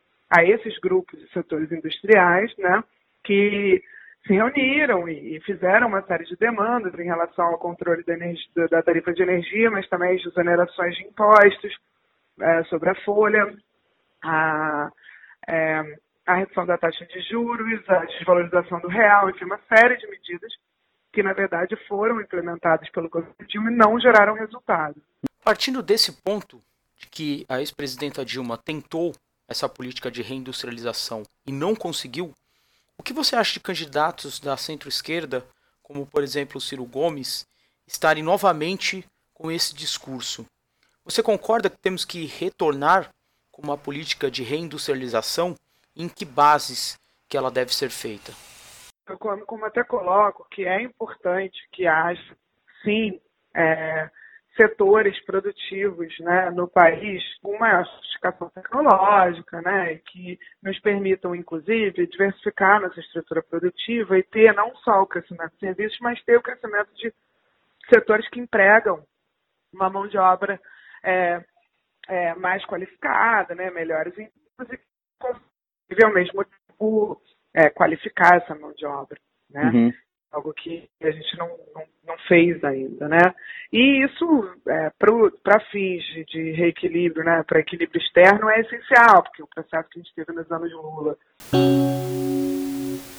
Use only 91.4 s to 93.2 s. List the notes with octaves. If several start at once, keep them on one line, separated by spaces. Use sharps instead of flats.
C3 C#4 F#4